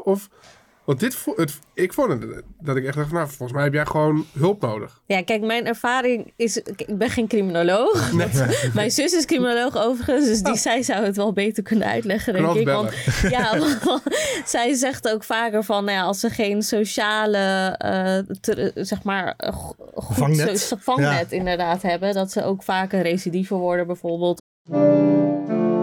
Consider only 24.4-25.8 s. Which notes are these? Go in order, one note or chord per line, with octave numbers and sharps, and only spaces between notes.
C#3 E3 G3 D4
D3 F3 A3